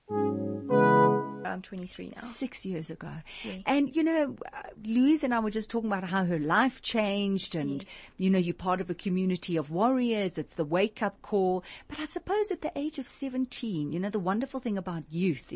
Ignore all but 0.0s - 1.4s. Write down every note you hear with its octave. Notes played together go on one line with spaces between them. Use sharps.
G#2 F#3 C#4 G#4
C#3 E3 G#3 B3 B4